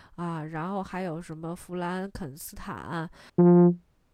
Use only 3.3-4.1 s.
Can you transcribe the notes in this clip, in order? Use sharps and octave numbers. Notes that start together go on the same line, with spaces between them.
F3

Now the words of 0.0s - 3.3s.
啊，然后还有什么《弗兰肯斯坦》